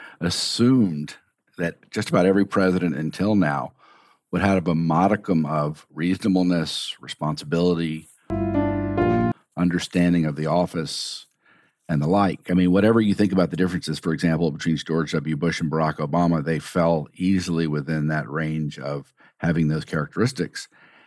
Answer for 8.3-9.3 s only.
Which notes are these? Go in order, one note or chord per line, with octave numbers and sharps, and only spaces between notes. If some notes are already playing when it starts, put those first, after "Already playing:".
Already playing: G1 G2 A3 E4 F4
D4
A#1 A#2 G3 D4 F4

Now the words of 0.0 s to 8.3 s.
assumed that just about every president until now would have a modicum of reasonableness, responsibility,